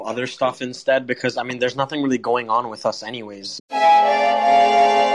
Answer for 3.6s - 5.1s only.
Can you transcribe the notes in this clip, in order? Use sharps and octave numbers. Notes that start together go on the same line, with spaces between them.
A3 C4 G#4 E5 G#5
D5 F5
D5 F5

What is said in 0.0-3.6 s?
other stuff instead because I mean, there's nothing really going on with us anyways.